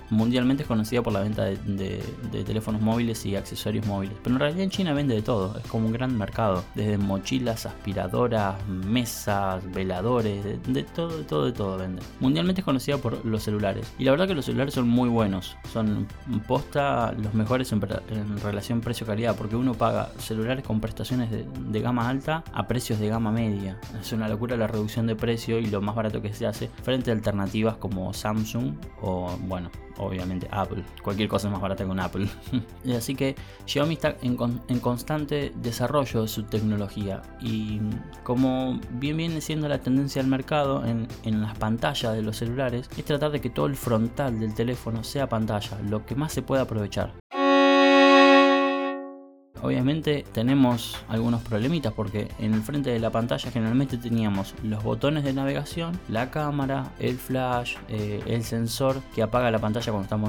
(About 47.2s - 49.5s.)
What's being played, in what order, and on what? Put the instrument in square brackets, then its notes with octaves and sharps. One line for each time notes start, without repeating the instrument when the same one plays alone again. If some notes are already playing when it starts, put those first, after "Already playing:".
[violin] C#4 F#4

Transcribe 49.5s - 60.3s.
Obviamente tenemos algunos problemitas porque en el frente de la pantalla generalmente teníamos los botones de navegación, la cámara, el flash, eh, el sensor que apaga la pantalla cuando estamos